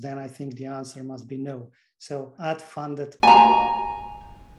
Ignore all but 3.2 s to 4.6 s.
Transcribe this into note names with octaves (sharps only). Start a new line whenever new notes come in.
G#5 A#5